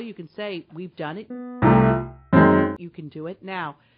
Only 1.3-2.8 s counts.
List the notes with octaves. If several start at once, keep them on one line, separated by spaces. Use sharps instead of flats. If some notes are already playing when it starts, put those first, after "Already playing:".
Already playing: B3
C2 C3 F3 A3
F#2 D#3 G#3 C4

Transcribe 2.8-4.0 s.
You can do it." Now,